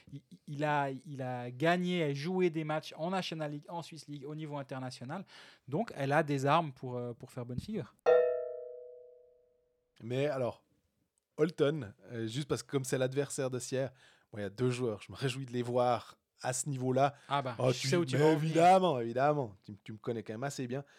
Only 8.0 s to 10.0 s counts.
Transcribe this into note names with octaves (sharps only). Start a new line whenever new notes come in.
A#4 B4 D#5 E5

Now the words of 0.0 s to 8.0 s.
il, il a, il a gagné et joué des matchs en National League, en Swiss League, au niveau international. Donc elle a des armes pour, euh, pour faire bonne figure.